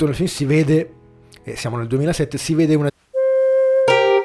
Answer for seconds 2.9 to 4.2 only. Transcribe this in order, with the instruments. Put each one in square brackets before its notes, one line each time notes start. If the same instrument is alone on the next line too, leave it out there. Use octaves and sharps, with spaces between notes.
[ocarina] C5
[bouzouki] G4 A#4